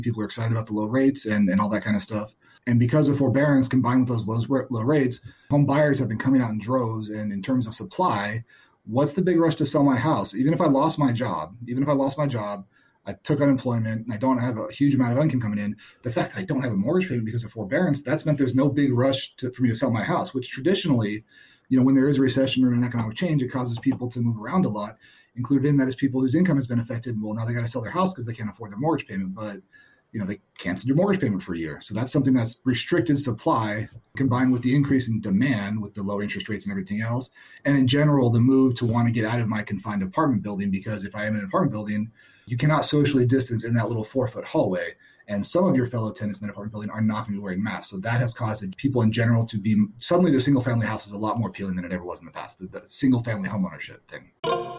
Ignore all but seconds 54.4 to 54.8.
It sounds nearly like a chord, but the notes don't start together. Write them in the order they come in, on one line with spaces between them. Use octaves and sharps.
E4 A#4 C5 F4